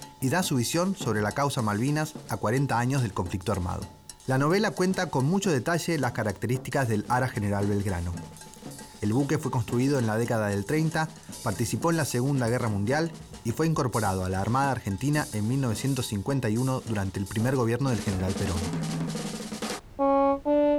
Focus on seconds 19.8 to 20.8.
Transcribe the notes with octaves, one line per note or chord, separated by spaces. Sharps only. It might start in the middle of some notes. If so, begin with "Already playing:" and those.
C#4
D4